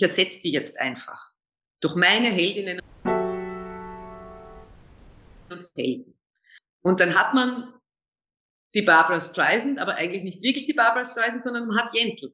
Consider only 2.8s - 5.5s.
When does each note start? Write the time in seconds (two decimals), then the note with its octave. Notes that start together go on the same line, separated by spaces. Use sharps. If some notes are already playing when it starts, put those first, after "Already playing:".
3.05 F#3 F#4 G4 A4 E5